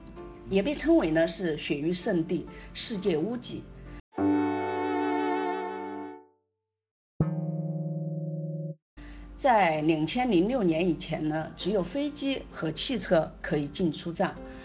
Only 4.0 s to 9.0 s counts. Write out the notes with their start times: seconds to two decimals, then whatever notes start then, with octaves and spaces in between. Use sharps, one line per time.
4.18 G2 F#4 A4
7.20 D#3 F3 F#3